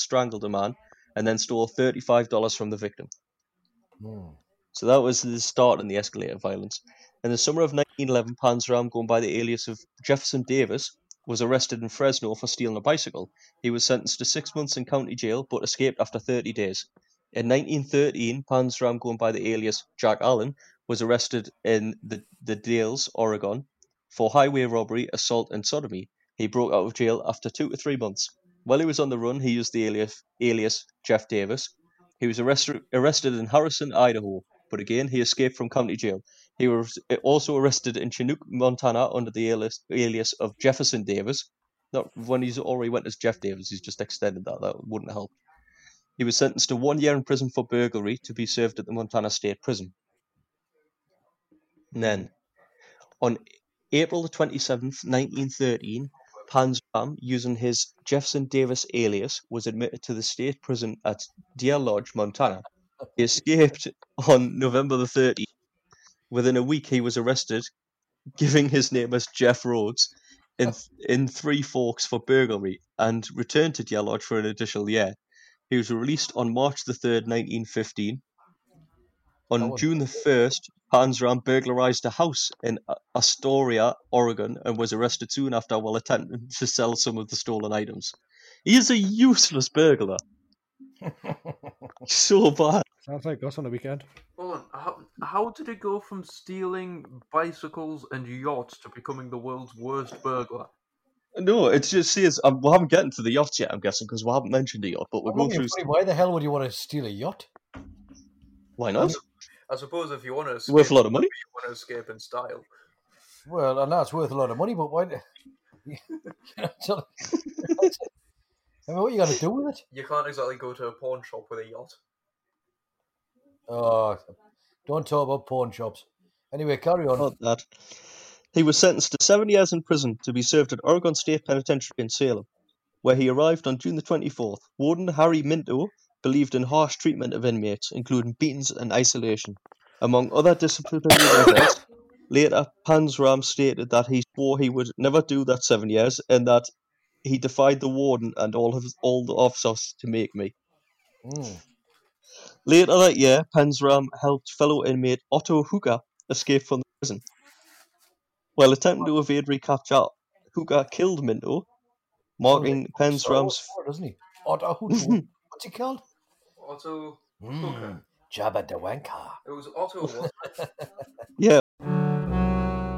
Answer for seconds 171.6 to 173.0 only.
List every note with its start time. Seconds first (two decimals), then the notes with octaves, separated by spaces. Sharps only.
171.82 D3 F#3
172.27 C2 F#3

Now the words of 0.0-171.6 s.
strangled a man, and then stole $35 from the victim. Hmm. So that was the start in the escalated violence. In the summer of 1911, Panzeram, going by the alias of Jefferson Davis, was arrested in Fresno for stealing a bicycle. He was sentenced to six months in county jail, but escaped after 30 days. In 1913, Panzeram, going by the alias Jack Allen, was arrested in the, the Dalles, Oregon, for highway robbery, assault, and sodomy. He broke out of jail after two to three months. While he was on the run, he used the alias, alias Jeff Davis. He was arrested, arrested in Harrison, Idaho, but again he escaped from county jail. He was also arrested in Chinook, Montana, under the alias, alias of Jefferson Davis. Not when he's already went as Jeff Davis, he's just extended that. That wouldn't help. He was sentenced to one year in prison for burglary to be served at the Montana State Prison. And then, on April the 27th, 1913, Panzram, using his Jefferson Davis alias, was admitted to the state prison at Deer Lodge, Montana. He escaped on November the 30th. Within a week, he was arrested, giving his name as Jeff Rhodes in in Three Forks for burglary, and returned to Deer Lodge for an additional year. He was released on March the 3rd, 1915. On was- June the 1st, Panzram burglarized a house in Astoria, Oregon, and was arrested soon after while attempting to sell some of the stolen items. He is a useless burglar. So bad. Sounds like us on the weekend. Hold on. How, how did it go from stealing bicycles and yachts to becoming the world's worst burglar? No, it just says um, we haven't gotten to the yachts yet. I'm guessing because we haven't mentioned the yacht, but we're I'm going looking through. funny, Why the hell would you want to steal a yacht? Why not? I suppose if you want to It's worth a lot of money. you want to escape in style. Well, I know it's worth a lot of money, but why? do- You know, so- I mean, what are you going to do with it? You can't exactly go to a pawn shop with a yacht. Oh, don't talk about pawn shops. Anyway, carry on. Not that. He was sentenced to seven years in prison to be served at Oregon State Penitentiary in Salem, where he arrived on June the 24th. Warden Harry Minto believed in harsh treatment of inmates, including beatings and isolation. Among other disciplinary measures, later Panzram stated that he swore he would never do that seven years and that he defied the warden and all of his, all the officers to make me. Mm. Later that year, Panzram helped fellow inmate Otto Hooker escape from the prison. While attempting to evade recapture, Hooker killed Minto, marking Panzram's. Oh, doesn't he? Otto Hutu. What's he called? Otto. Mm. Jabba the Wanker. It was Otto. wasn't it? Yeah,